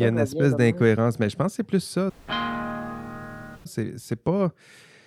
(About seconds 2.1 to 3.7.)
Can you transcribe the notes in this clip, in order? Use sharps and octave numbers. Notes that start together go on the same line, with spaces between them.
D#2 A#2 D#3 G#3 A#3 C6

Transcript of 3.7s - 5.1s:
C'est pas.